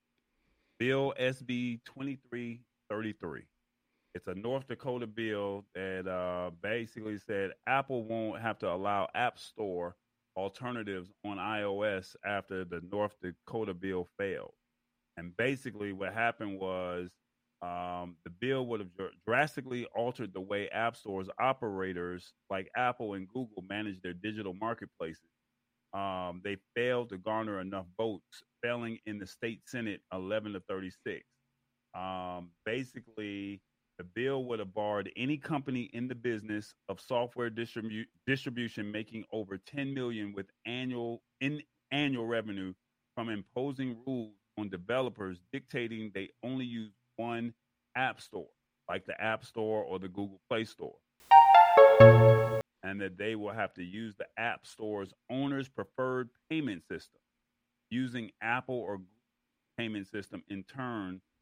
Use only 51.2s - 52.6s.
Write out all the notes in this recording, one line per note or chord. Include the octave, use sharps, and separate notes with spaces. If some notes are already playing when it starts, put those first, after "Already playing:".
G5 A#5
F5 A5
A4 C#5
A#2 A4 C#5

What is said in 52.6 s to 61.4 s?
and that they will have to use the App Store's owner's preferred payment system. Using Apple or Google payment system in turn,